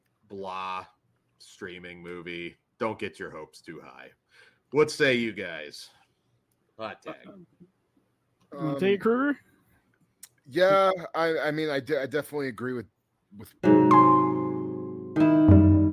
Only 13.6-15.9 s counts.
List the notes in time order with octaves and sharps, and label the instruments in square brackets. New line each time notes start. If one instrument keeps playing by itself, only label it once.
[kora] G#2 C3 F#3
[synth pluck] G#5 C6
[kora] D#3 E4
[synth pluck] F#2 G3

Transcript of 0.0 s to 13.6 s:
blah streaming movie. Don't get your hopes too high. What say you guys? Hot tag. Want Um, to take it, Kruger? yeah, I, I mean, I, de- I definitely agree with with